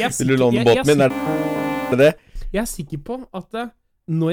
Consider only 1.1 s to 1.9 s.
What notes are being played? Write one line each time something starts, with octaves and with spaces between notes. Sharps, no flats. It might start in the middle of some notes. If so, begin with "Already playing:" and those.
Already playing: C#2 C4 D4
D#3
C#2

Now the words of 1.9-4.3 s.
det det? jeg er sikker på at eh, når